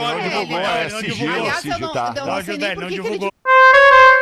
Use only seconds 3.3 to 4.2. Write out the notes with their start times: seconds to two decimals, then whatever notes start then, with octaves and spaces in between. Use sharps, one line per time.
3.47 C5
3.73 C#5
3.91 C5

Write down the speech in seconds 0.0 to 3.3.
Ah, ele não É, divulgou, ele- é não sigilo, divulgou. Aliás, eu não, tá. eu não Não, sei nem por que ele divulgou.